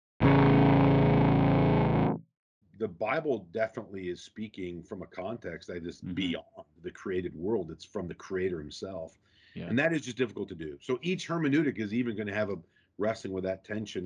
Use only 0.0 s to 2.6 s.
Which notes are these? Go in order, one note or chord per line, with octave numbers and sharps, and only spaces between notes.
A1 C#3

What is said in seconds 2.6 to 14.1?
the Bible definitely is speaking from a context that is mm-hmm. beyond the created world. It's from the Creator Himself, yeah. and that is just difficult to do. So each hermeneutic is even going to have a wrestling with that tension.